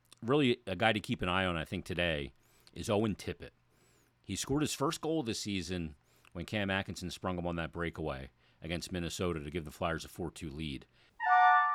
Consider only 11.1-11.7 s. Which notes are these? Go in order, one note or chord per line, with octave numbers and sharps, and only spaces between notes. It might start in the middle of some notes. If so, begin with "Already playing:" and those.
F#5 A5 A#5 D6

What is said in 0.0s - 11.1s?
Really, a guy to keep an eye on, I think today, is Owen Tippett. He scored his first goal the season when Cam Atkinson sprung him on that breakaway against Minnesota to give the Flyers a 4 2 lead.